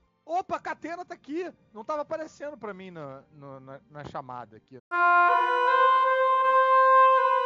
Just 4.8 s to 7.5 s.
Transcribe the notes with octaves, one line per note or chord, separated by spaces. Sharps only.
F4
B4
C5
C5
C5
B4